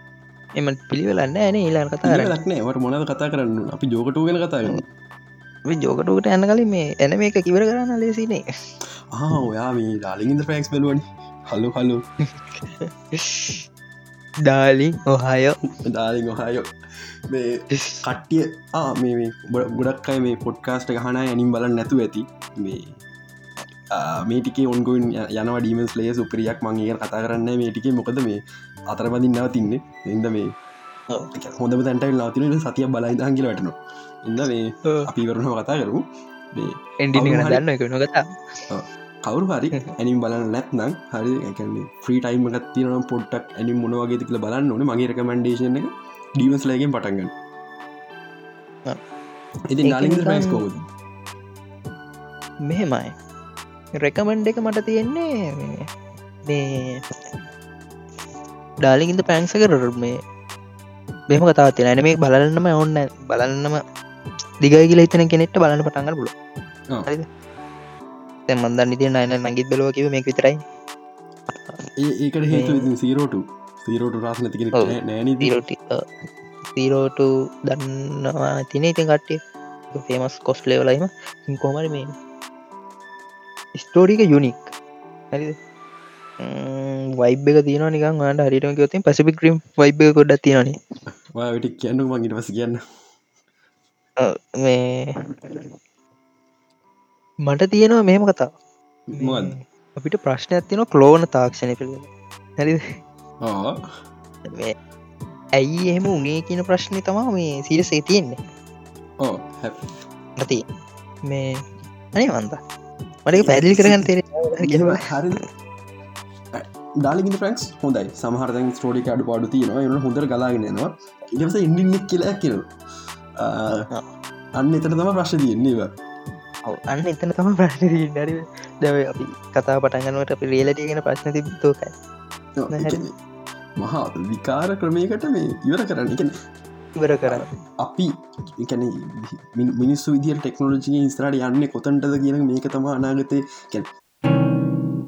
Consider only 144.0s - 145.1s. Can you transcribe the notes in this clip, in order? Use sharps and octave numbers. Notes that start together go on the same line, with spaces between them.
C3 D#3 E3 G3 C#4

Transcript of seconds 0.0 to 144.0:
එම පිළිවෙලන්න ඇන ඒලාට කතා ලක්නෑ වට මොනද කතා කරන්න අපි ජෝකටු ගෙන කතා කරන්න ජෝකටුකට ඇන්න කලින් මේ එන මේක කිවර කරන්න ලෙසිනේ ආ ඔයා මේ ඩාලිගින්ද පැක්ස් බලුවන්. හල්ලු හල්ලු ඩාලින් ඔහයෝ. ඩාලින් ඔහයෝ. මේ කට්ටිය මේ ගොඩක් අයි මේ පොඩ්කාස්ට ගහන ඇනිම් බලන්න නැතු ඇති. මේ මේටික ඔන්ගුවන් යන ඩීමස් ලේ සුපරියක් මංගේ කතා කරන්න මේටික මොකද මේ අතරපදින් නව තින්න එද මේ හොඳ තැන්ටයි ලාතින සතිය බලයි දහගල වැටන ඉද මේ අපි වරණ කතා කරු එඩි දන්න එක නොකතා කවරු හරි ඇනිම් බලන්න නැත්නම් හරි එකන්නේ ්‍රී ටයිම එකත් තියනම් පොට්ටක් ඇනිම් මොනවගේ තිකල බලන්න ඕන. මගේ රකමන්ඩේෂන එක ඩීවස් ලෑගෙන් පටන්ගන්න ඉති ප්‍රයිස් කෝද මෙහෙමයි. රෙකමන්ඩ එක මට තියෙන්නේ මේ ඩාලිගින්ද පැන්ස කර මේ මෙම කතා තින ඇන මේ බලන්නම ඔන්න බලන්නම දිගයි කියලා හිතන කෙනෙට බලන්න පටන්ග පුල මන්දන්න ඉති අයන නගිත් බලව කිව මේ විතරයි. ඒකට හේතු සීරෝටු සීරෝටු රාස් නැතික නෑන දීරෝට සීරෝට දන්නවා තින ඉතින් කට්ටිය. ෆේමස් කොස් ලේවලයිම කොමරි මේ ස්ටෝරික යුනික් හරි වයිබ් එක තියෙන නිකන් වාට හරිටම ගොතින් පසිපි ක්‍රීම් වයිබ් කොඩ තියෙනන වාට කියන්න මගට පස කියන්න මේ මට තියෙනවා මෙහෙම කතා? අපිට ප්‍රශ්නයක් තියෙන කලෝන තාක්ෂණය පිළ හැරි. ඇයි එහෙම උනේ කියන ප්‍රශ්නය තමා මේ සිරසේ තියෙන්නේ. ඇති මේ අනේ වන්ද මට පැදිලි කරගන්න තේර හරි ඩාලිගි ෆ්‍රක්ස් හොඳයි. සමහරතන් ස්ටෝඩි අඩු පාඩු තියෙනවා. එන හොඳර ගලාගෙනනවා ඉටස ඉන්ඩින්නෙක් කියලා කියනු අන්න එතන තම ප්‍රශ්න තියෙන්නේවා අන්න එතන තම ප්‍රශ්න ඩ දැව අපි කතා පටන්ගන්නවට අපි රේලටියගෙන ප්‍රශ්න තිබතෝකයි. මහා විකාර ක්‍රමයකට මේ ඉවර කරන්න. එක ඉවර කරන්න. අපි එකන මිනිස්සු විදිර ටෙක්නෝලජි ස්රට යන්න කොතන්ටද කියන මේක තම අනාගතය